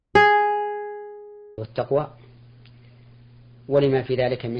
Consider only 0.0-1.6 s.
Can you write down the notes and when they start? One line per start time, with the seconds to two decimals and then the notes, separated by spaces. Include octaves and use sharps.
0.15 G#4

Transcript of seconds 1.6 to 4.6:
والتقوى ولما في ذلك من